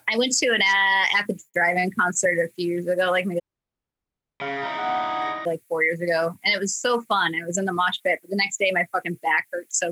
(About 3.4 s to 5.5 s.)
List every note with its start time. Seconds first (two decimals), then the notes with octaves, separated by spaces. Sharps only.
4.41 C#3 F5
4.63 D#4 E4
4.79 F#5
5.21 A#6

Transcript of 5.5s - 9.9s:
like four years ago, and it was so fun. I was in the mosh pit, but the next day my fucking back hurt so